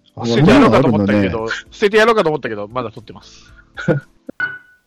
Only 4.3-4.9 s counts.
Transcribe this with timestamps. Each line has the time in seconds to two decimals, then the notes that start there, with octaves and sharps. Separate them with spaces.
4.40 F#6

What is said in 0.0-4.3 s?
あ、捨ててやろうかと。思ったけど、捨ててやろうかと思ったけど、まだ取ってます。